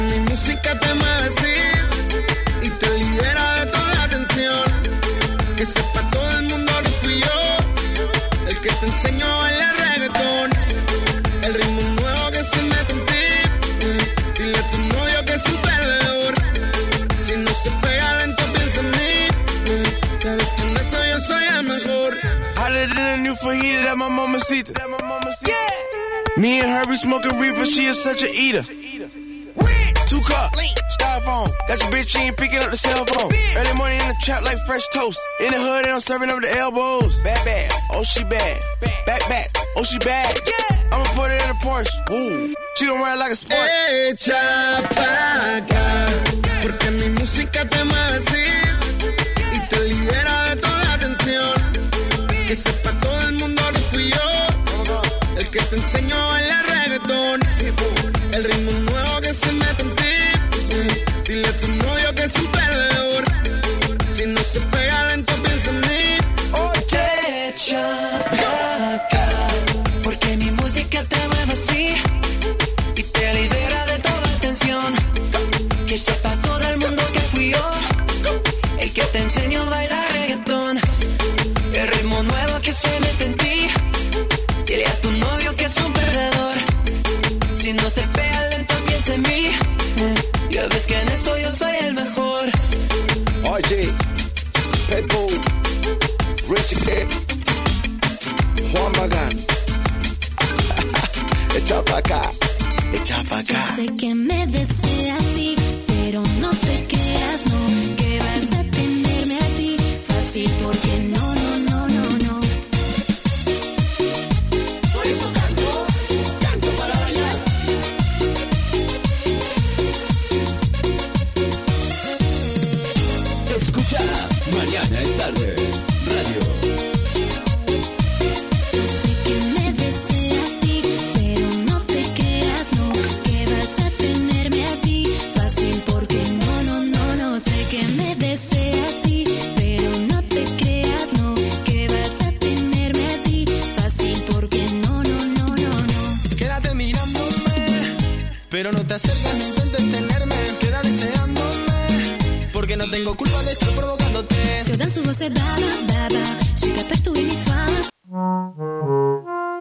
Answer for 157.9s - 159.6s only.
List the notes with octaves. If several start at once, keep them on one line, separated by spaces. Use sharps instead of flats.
F#3
D#3
C#3
F4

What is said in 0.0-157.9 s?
mi música te mueve así. Y te libera de toda tensión. Que sepa todo el mundo que fui yo. El que te enseñó Hotter than a new fajita that my mama see. Yeah. Me and her be smoking reefer, she is such a eater. Two cup, styrofoam. Got your bitch, she ain't picking up the cell phone. Early morning in the trap like fresh toast. In the hood, and I'm serving up the elbows. Bad, bad, oh she bad. Back, back, oh she bad. Yeah. I'ma put it in a Porsche. Woo. She gon' ride like a sport. Echa pa' acá, porque mi música te mueve así y te libera de toda la tensión. Que sepa todo el mundo que fui yo, el que te enseñó a bailar reggaetón. El ritmo nuevo que se mete en ti. Dile a tu novio que es un perdedor. Si no se pega lento, piensa en mí. Oye, acá, porque mi música te mueve así y te libera de toda tensión. Que sepa todo el mundo que fui yo, el que te enseñó a bailar Si no se pega lento, piensa en mí. Ya ves que en esto yo soy el mejor. RJ, Pitbull, Richie Kid, Juan Magán. Echa pa' acá, echa pa' Yo acá. sé que me deseas así, pero no te creas, no, que vas a tenerme así, fácil, porque no, estar provocándote. Se eu danço, você baba, baba. Chega perto e me fala,